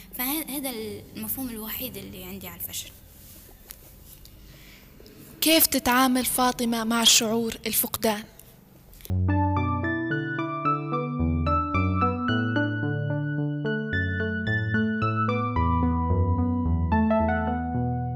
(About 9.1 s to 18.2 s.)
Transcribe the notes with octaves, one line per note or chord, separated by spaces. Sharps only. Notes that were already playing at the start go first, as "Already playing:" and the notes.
Already playing: F#2
D4 A5
B2 D6
E4 A6
D3 F#6
E4 D6
D3 E6
B3 D6
E2
D4 E6
F#2 D6
B3 E6
A2 F#6
D4 F#6
D3
D4
D3
A3 F#6
F#2 A6
A3 F#6
A2 A6
A3 F#6
A2 E6
B3 D6
E2 B5
B3
F#2
B3
E2
A3 A5
E5
E2
F#5
B3 F#5
B2